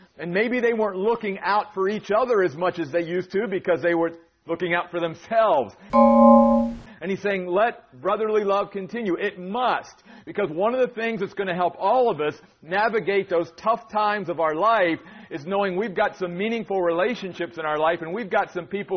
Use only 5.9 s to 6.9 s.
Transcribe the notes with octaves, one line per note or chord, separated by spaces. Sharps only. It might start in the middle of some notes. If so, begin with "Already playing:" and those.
A#3 C#5 D5 G#5 C6